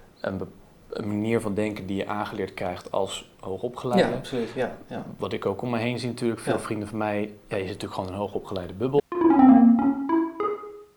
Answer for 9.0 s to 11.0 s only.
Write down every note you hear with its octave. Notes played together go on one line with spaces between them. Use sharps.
F4
E4
C#4
C4
A#3
C#4
E4
G#4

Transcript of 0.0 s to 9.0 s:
een, be- een manier van denken die je aangeleerd krijgt als hoogopgeleide. ja, absoluut. Ja, ja. Wat ik ook om me heen zie natuurlijk, veel Ja. vrienden van mij, ja, je zit natuurlijk gewoon in een hoogopgeleide bubbel.